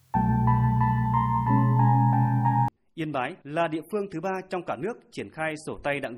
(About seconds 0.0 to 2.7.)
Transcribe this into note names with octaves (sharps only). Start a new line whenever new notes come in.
C2 B2 F#3 A3 G5 A5
A5 B5
A5 B5
A#5 C6
B2 G#3 C#4 A5 B5
G#5 A#5
G5 A5
G#5 A#5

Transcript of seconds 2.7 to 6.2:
Yên Bái là địa phương thứ ba trong cả nước triển khai sổ tay đảng